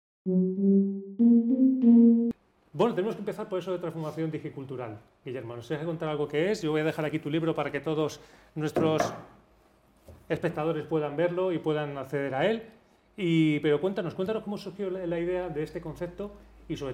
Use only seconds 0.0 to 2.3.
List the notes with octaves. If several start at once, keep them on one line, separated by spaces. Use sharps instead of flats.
F#3
G3
A#3
C4
A#3